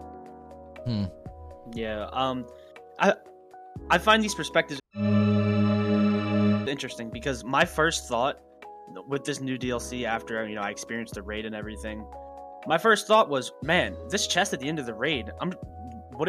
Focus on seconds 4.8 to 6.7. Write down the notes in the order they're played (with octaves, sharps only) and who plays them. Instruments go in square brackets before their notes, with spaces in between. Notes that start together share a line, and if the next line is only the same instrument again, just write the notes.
[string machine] G#2 G#3 D5 E6